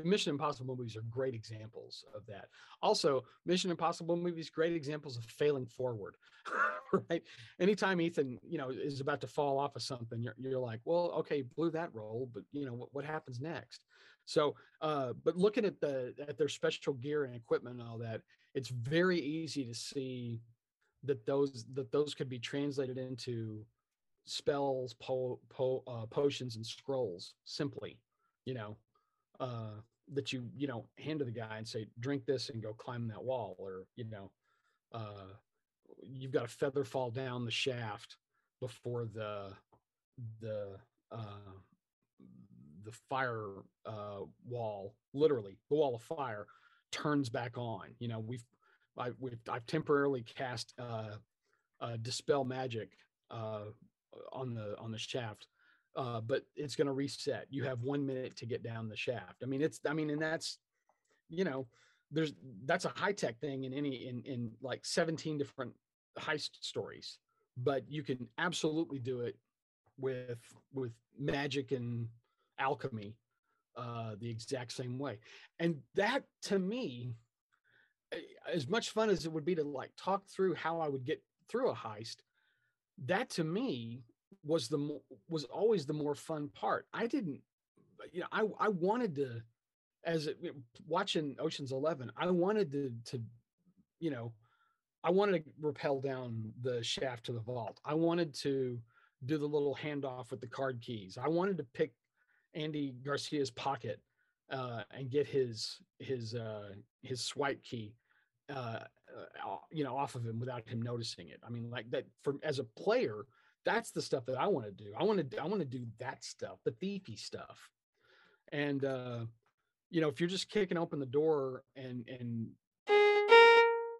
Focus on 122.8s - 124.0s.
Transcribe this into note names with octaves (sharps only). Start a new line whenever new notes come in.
G#4
A#4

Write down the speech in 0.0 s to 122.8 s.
Mission Impossible movies are great examples of that. Also, Mission Impossible movies great examples of failing forward. right? Anytime Ethan, you know, is about to fall off of something, you're you're like, well, okay, blew that roll, but you know what what happens next? So, uh, but looking at the at their special gear and equipment and all that, it's very easy to see that those that those could be translated into spells po, po, uh, potions and scrolls simply you know uh that you you know hand to the guy and say drink this and go climb that wall or you know uh you've got a feather fall down the shaft before the the uh the fire uh wall literally the wall of fire turns back on. You know we've I, we've I've temporarily cast uh, uh, dispel magic uh, on the on the shaft, uh, but it's going to reset. You have one minute to get down the shaft. I mean, it's I mean, and that's you know, there's that's a high tech thing in any in in like 17 different heist stories, but you can absolutely do it with with magic and alchemy uh, the exact same way, and that to me as much fun as it would be to like talk through how I would get through a heist, that to me was the was always the more fun part. I didn't, you know, I I wanted to, as it, watching Ocean's Eleven, I wanted to to, you know, I wanted to rappel down the shaft to the vault. I wanted to do the little handoff with the card keys. I wanted to pick Andy Garcia's pocket uh, and get his his uh, his swipe key, uh, uh, you know, off of him without him noticing it. I mean, like that. For as a player, that's the stuff that I want to do. I want to I want to do that stuff, the thiefy stuff. And uh, you know, if you're just kicking open the door and and